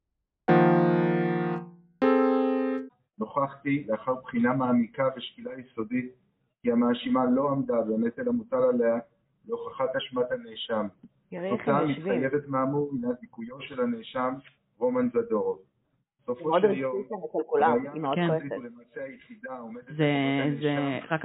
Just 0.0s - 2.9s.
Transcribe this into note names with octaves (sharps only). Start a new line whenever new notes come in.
D#3 F3 A#3 A#4 F#5
C4 G#4 A4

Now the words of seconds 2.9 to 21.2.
נוכחתי, לאחר בחינה מעמיקה ושקילה יסודית, כי המאשימה לא עמדה בנטל המוטל עליה להוכחת אשמת הנאשם. תוצאה מתחייבת מהאמור הינה זיכויו של הנאשם רומן זדורוב. בסופו של יום, למעשה היחידה עומדת... זה רק